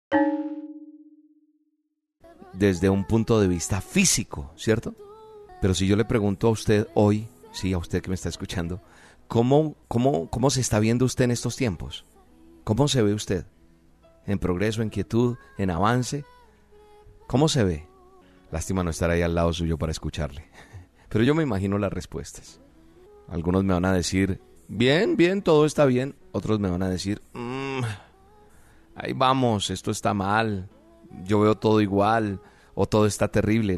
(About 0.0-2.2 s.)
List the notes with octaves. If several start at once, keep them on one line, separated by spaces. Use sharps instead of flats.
D4 D#4 C#5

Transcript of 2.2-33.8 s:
desde un punto de vista físico, ¿cierto? Pero si yo le pregunto a usted hoy, sí, a usted que me está escuchando, ¿cómo, cómo, cómo se está viendo usted en estos tiempos? ¿Cómo se ve usted? ¿En progreso, en quietud, en avance? ¿Cómo se ve? Lástima no estar ahí al lado suyo para escucharle. Pero yo me imagino las respuestas. Algunos me van a decir, bien, bien, todo está bien. Otros me van a decir, "Mm, ahí vamos, esto está mal. Yo veo todo igual o todo está terrible.